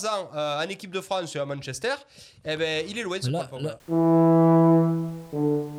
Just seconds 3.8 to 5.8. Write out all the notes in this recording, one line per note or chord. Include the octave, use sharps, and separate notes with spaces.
E3
D3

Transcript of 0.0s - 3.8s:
ans euh, en équipe de France et à Manchester, eh ben, il est loin ce Là, Paul Pogba.